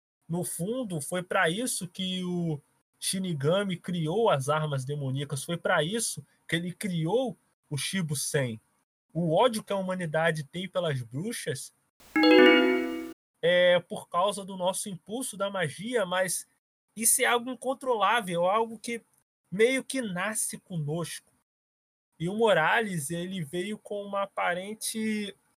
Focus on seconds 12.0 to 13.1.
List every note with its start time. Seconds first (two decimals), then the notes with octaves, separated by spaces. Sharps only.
12.16 D#4
12.23 B4
12.31 F#4
12.38 C4
12.46 E4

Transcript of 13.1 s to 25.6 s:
é por causa do nosso impulso da magia, mas isso é algo incontrolável, algo que meio que nasce conosco. E o Morales, ele veio com uma aparente